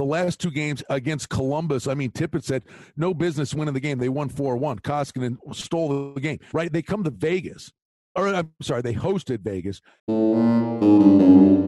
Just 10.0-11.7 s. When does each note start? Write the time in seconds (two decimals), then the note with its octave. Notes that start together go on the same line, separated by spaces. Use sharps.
10.08 A2
10.33 A#2
10.81 G#2
11.00 G2
11.19 F#2
11.37 G2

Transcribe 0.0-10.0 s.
The last two games against Columbus, I mean, Tippett said no business winning the game. They won 4 1. Koskinen stole the game, right? They come to Vegas, or I'm sorry, they hosted Vegas,